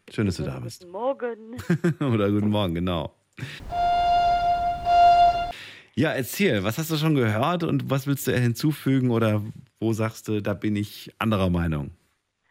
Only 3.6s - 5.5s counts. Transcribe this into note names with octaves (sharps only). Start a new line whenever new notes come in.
F5
F5